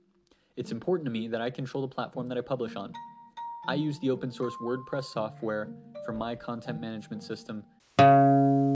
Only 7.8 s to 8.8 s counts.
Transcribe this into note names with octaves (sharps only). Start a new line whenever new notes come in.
C#3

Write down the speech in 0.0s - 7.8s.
It's important to me that I control the platform that I publish on. I use the open source WordPress software for my content management system